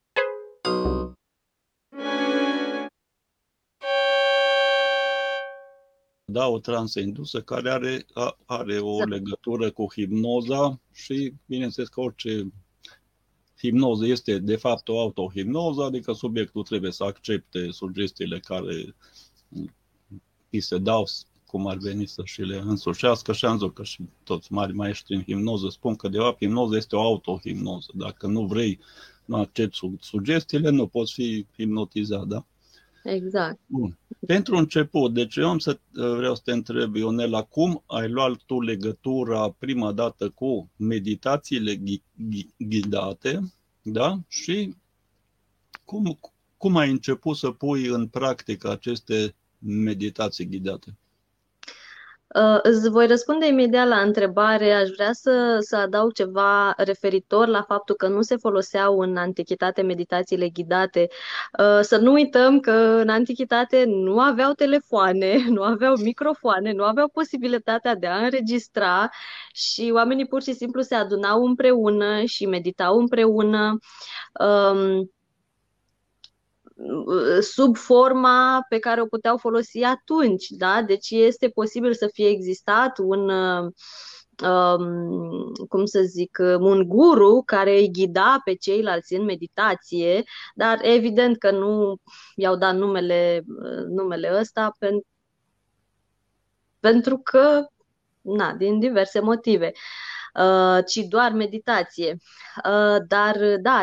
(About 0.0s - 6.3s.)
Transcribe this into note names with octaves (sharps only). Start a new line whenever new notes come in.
G#4 B4 C5
B1 F5 D#6
C2
A3 C#4 D4 F#4 B4 G#5
C#5 G5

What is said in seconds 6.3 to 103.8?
da? o transă indusă care are, are o exact. legătură cu hipnoza și, bineînțeles că orice hipnoză este de fapt o autohipnoză, adică subiectul trebuie să accepte sugestiile care îi se dau cum ar veni să și le însușească și am zis că și toți mari maestri în hipnoză spun că de fapt hipnoza este o autohipnoză. Dacă nu vrei nu accept sugestiile, nu poți fi hipnotizat, da? Exact. Bun. Pentru început, deci eu am să vreau să te întreb, Ionela, cum ai luat tu legătura prima dată cu meditațiile ghidate, da? Și cum, cum ai început să pui în practică aceste meditații ghidate? Uh, îți voi răspunde imediat la întrebare. Aș vrea să, să adaug ceva referitor la faptul că nu se foloseau în antichitate meditațiile ghidate. Uh, să nu uităm că în antichitate nu aveau telefoane, nu aveau microfoane, nu aveau posibilitatea de a înregistra și oamenii pur și simplu se adunau împreună și meditau împreună. Um, sub forma pe care o puteau folosi atunci, da? Deci este posibil să fie existat un um, cum să zic, un guru care îi ghida pe ceilalți în meditație, dar evident că nu i-au dat numele, numele ăsta pentru pentru că, na, din diverse motive. Uh, Uh, ci doar meditație. Uh, dar, da,